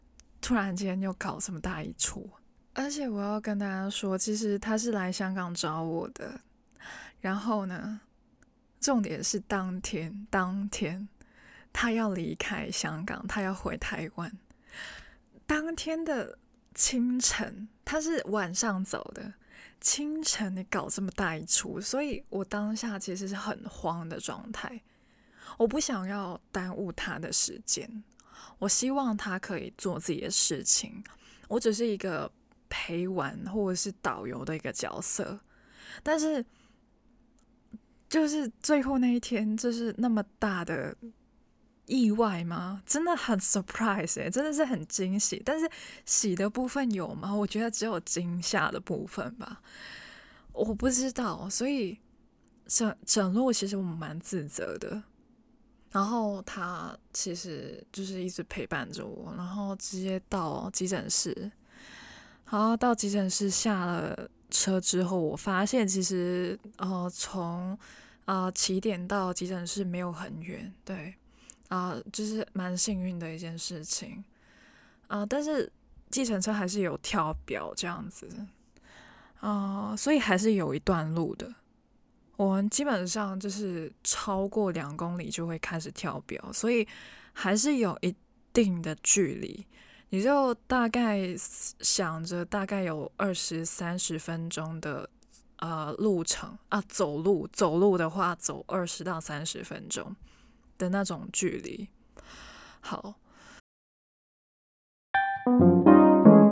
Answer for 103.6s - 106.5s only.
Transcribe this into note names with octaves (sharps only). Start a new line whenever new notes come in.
G5 A6
B3
F#2 F3
G3 C#4 D#4 F4
E3 G#3 A3 C#4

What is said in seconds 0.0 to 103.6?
突然间又搞这么大一出。而且我要跟大家说，其实他是来香港找我的。然后呢，重点是当天，当天他要离开香港，他要回台湾。当天的清晨，他是晚上走的。清晨你搞这么大一出，所以我当下其实是很慌的状态。我不想要耽误他的时间，我希望他可以做自己的事情。我只是一个。陪玩或者是导游的一个角色，但是就是最后那一天，就是那么大的意外吗？真的很 surprise 欸，真的是很惊喜。但是喜的部分有吗？我觉得只有惊吓的部分吧。我不知道，所以整整路其实我们蛮自责的。然后他其实就是一直陪伴着我，然后直接到急诊室。好，到急诊室下了车之后，我发现其实呃，从啊、起点到急诊室没有很远，对，啊、就是蛮幸运的一件事情啊、但是计程车还是有跳表这样子，啊、所以还是有一段路的。我们基本上就是超过两公里就会开始跳表，所以还是有一定的距离。你就大概想着大概有二十三十分钟的呃路程啊，走路走路的话走二十到三十分钟的那种距离。好，